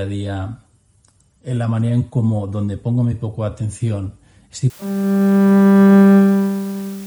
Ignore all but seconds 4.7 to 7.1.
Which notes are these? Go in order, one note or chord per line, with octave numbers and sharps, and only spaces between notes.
G3